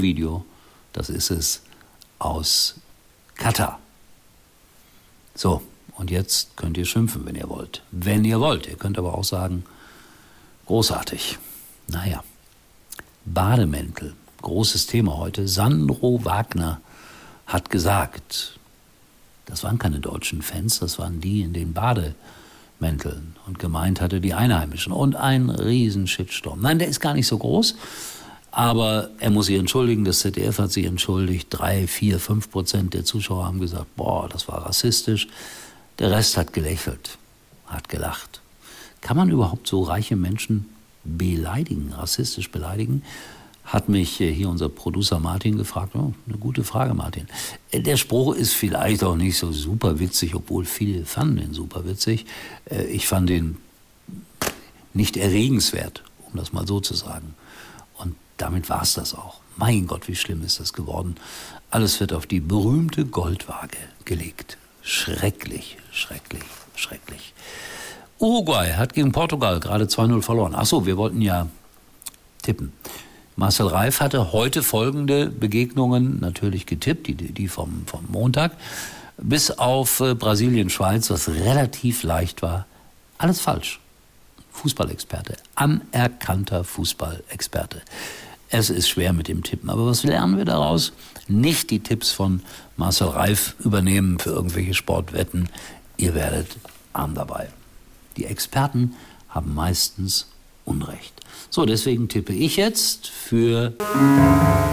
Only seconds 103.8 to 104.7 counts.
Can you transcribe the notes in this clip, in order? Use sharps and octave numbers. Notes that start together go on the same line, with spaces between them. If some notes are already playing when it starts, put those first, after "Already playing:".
Already playing: G#3 G#4
C#3
D2
D2